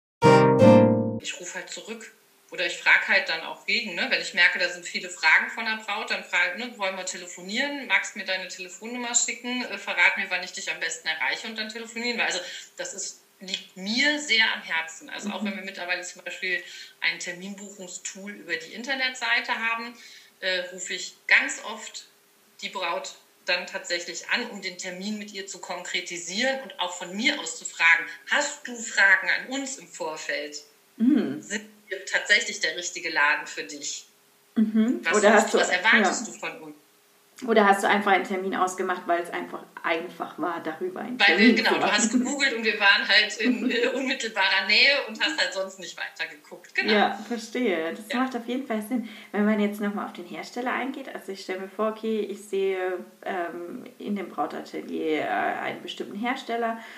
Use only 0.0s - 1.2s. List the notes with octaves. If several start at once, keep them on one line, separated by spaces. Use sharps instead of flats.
C3 D#3 G3 C4 A#4
A2 G3 A#3 D4 C5